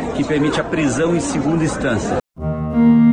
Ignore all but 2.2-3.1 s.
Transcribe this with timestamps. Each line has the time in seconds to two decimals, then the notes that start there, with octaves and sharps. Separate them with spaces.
2.37 D#2 D#3
2.72 A#3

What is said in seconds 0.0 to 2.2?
que permite a prisão em segunda instância.